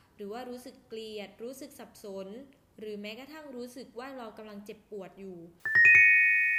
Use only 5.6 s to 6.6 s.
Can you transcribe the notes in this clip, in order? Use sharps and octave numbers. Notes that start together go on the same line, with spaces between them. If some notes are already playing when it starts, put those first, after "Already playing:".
A6
A#6
D#7
C#7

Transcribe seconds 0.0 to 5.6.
หรือว่ารู้สึกเกลียด รู้สึกสับสนหรือแม้กระทั่งรู้สึกว่าเรากำลังเจ็บปวดอยู่